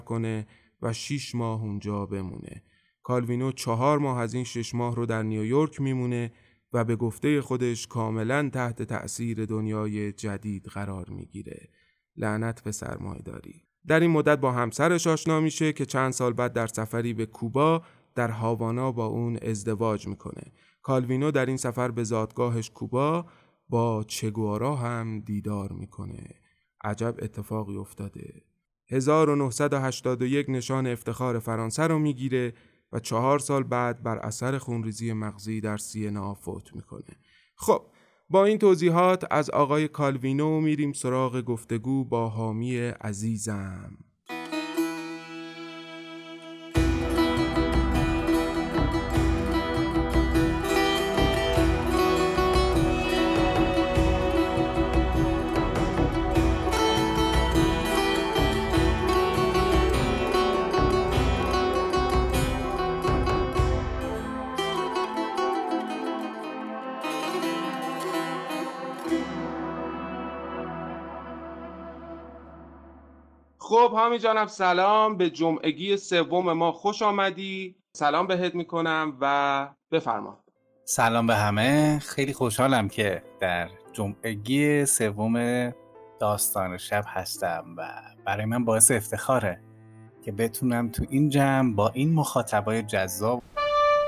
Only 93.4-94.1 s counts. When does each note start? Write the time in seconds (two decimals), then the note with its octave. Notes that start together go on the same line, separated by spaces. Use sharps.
93.57 D5